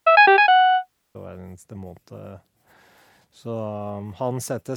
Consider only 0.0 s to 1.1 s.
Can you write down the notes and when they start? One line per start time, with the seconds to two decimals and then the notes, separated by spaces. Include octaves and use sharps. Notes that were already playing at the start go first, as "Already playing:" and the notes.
0.07 E5
0.17 G#5
0.27 G4
0.38 G#5
0.48 F#5